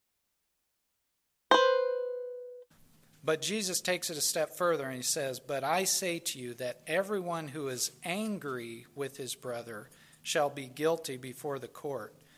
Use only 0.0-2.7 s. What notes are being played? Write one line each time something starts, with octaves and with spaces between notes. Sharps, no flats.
B4 C5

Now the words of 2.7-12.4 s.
But Jesus takes it a step further and he says, But I say to you that everyone who is angry with his brother shall be guilty before the court.